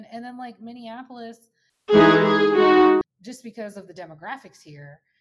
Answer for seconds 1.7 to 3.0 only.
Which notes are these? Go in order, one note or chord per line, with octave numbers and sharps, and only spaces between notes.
E3 G#3 D#4 G#4
G#4
G#3 D#4 F#4